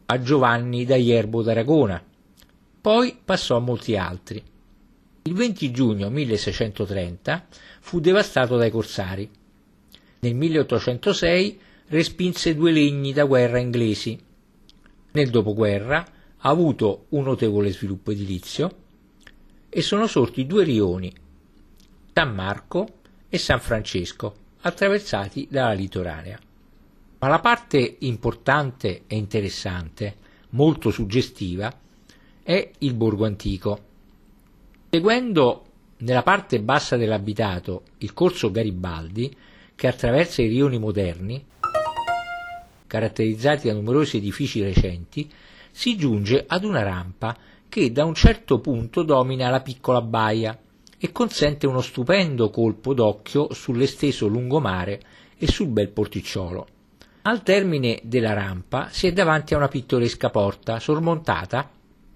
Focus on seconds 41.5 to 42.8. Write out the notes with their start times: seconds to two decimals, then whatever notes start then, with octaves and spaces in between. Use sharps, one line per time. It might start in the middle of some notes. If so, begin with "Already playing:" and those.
41.63 E6
41.74 D#5
41.85 A#5
41.96 A#5
42.07 F5